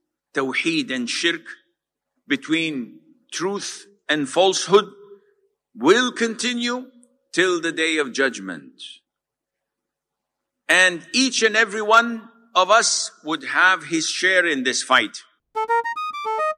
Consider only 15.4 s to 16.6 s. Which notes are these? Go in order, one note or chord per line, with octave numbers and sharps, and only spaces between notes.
A4
A#4
A#5
D#6
D6
A4
D#5